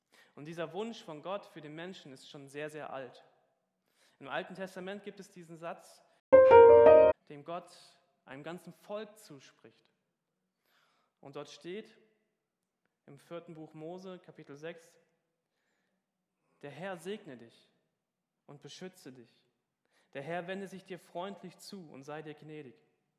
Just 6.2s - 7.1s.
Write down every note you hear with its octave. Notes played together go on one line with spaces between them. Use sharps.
C5
A#4
D5
D#5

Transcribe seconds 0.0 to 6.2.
Und dieser Wunsch von Gott für den Menschen ist schon sehr, sehr alt. Im Alten Testament gibt es diesen Satz,